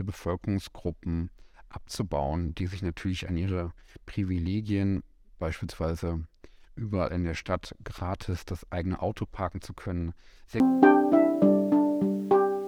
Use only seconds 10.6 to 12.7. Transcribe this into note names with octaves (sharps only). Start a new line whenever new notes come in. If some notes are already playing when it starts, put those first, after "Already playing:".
Already playing: C4
D4 G4 G5
D4 E4 E5
G3 D4 D5
D4
G3
G4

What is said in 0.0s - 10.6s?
Bevölkerungsgruppen abzubauen, die sich natürlich an ihre Privilegien beispielsweise überall in der Stadt gratis das eigene Auto parken zu können, sehr